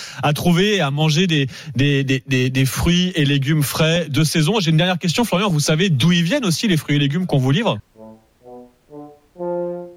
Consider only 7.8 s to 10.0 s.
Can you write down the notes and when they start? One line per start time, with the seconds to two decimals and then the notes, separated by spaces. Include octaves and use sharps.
7.96 A2
8.43 B2
8.90 D3
9.38 F3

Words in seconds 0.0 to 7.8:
à trouver et à manger des, des, des, des, des fruits et légumes frais de saison. J'ai une dernière question, Florian. Vous savez d'où ils viennent aussi les fruits et légumes qu'on vous livre?